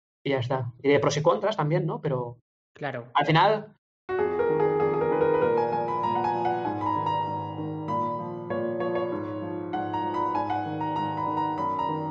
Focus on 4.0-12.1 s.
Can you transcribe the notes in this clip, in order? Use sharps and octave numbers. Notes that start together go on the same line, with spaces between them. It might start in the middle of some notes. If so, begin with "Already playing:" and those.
F#4
F2 G#4
A#4
D#3
G#4
F2 G#4
G#4
A#4
D#3 B4
A#4
B4
A#2 A#4
G#5
F3 G#5
B5
A#2 A#5
F#5
G#5
F3
F#5
G#2 G#5
B5
A#5
D#3
A#5
G#2
D#3
A#2 B5
F3
A#2 C#5
F3 C#5
C#5
G#2
F3
G#2 F#5
A#5
F3
B5
G#2 G#5
F#5
D#3
A#5
G#2 A#5
B5
D#3
A#5
F#2 B5
A#5
D#3